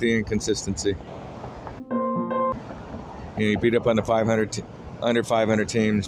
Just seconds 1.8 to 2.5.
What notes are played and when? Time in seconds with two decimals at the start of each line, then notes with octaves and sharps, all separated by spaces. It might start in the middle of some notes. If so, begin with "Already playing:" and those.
Already playing: C4
1.91 A#3 C5
2.16 F3
2.31 C5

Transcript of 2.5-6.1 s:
know, you beat up on the 500 te- under 500 teams,